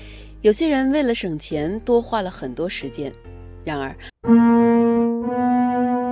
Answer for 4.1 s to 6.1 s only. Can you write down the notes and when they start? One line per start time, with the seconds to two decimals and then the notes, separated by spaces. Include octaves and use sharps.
4.28 A#3
5.25 B3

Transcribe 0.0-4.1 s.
有些人为了省钱，多花了很多时间，然而